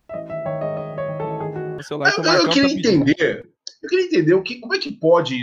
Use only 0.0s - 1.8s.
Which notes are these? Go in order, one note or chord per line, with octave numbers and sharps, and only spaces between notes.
E5
A1 D#5
D#3 E5
D#3 C#5
G#2 D#5
G#2 D#5
D#3 C#5
D#3
A4
A1
D#3 G#4
F#4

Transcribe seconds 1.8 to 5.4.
o seu like. Eu, eu queria tá entender. Eu queria entender o que, como é que pode